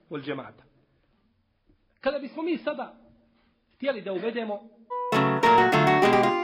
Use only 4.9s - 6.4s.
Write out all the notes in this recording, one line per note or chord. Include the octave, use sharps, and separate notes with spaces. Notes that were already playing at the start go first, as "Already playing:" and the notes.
Already playing: B4
C#3 F#3 A3
A#2 F#3 A3 A#4
F#4
D3 F#3 A3 F4
F#4
B2 G#3 G4
G4
F4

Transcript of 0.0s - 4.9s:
wal džemata. Kada bismo mi sada htjeli da uvedemo